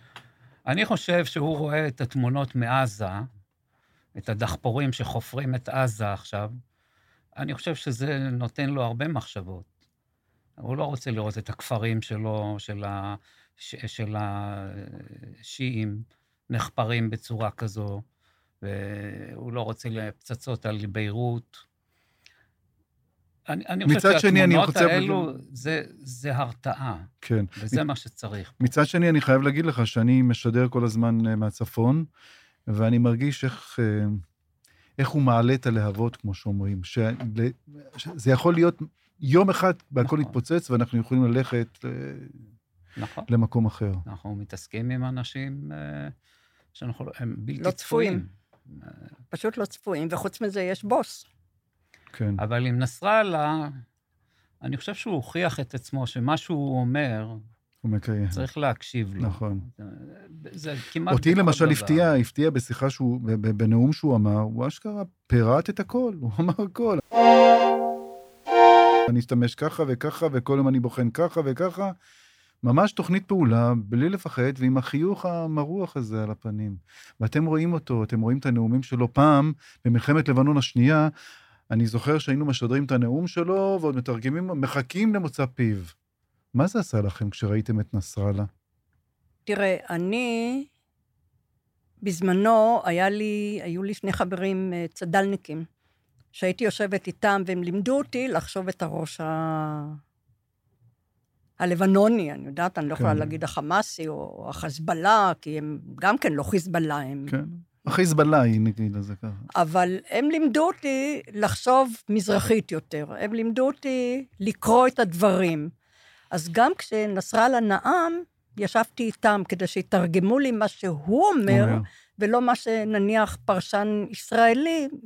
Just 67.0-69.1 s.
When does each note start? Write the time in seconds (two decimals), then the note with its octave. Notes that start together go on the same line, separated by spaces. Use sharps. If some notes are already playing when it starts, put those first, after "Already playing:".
67.13 A#3 G4 C5 F5
68.48 F4 A#4 G5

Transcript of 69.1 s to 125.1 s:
אני אשתמש ככה וככה, וכל יום אני בוחן ככה וככה. ממש תוכנית פעולה, בלי לפחד, ועם החיוך המרוח הזה על הפנים. ואתם רואים אותו, אתם רואים את הנאומים שלו פעם, במלחמת לבנון השנייה, אני זוכר שהיינו משדרים את הנאום שלו, ועוד מתרגמים, מחכים למוצא פיו. מה זה עשה לכם כשראיתם את נסראללה? תראה, אני, בזמנו, היה לי, היו לי שני חברים אה, צד"לניקים, שהייתי יושבת איתם, והם לימדו אותי לחשוב את הראש ה... הלבנוני, אני יודעת, אני לא יכולה כן. להגיד החמאסי או החזבאללה, כי הם גם כן לא חיזבאללה, הם... כן. החיזבאללה, נגיד לזה ככה. אבל הם לימדו אותי לחשוב מזרחית יותר, הם לימדו אותי לקרוא את הדברים. אז גם כשנסראללה נאם, ישבתי איתם כדי שיתרגמו לי מה שהוא אומר. ולא מה שנניח פרשן ישראלי